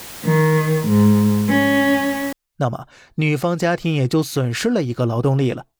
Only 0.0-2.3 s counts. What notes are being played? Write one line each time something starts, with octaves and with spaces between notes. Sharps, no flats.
D#3
G#2
C#4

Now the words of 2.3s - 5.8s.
那么，女方家庭也就损失了一个劳动力了。